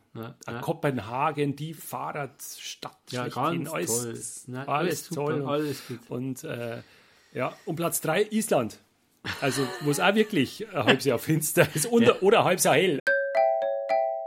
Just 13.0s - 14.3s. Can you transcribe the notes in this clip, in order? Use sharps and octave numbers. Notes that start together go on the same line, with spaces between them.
C#5 G6
E5 G5
C#5
E5 G5